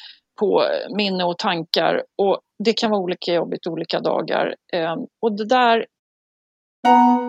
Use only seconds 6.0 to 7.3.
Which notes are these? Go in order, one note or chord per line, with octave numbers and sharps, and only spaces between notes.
B3 F#5 A#5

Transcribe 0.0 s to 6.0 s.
på minne och tankar och det kan vara olika jobbigt olika dagar. Eh, och det där,